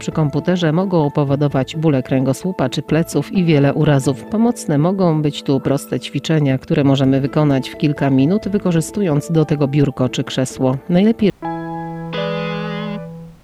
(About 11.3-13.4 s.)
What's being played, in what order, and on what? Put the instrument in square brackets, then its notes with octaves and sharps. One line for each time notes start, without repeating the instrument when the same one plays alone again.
[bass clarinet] E3 [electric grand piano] E4 G#5
[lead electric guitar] G#3 [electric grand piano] B4 D5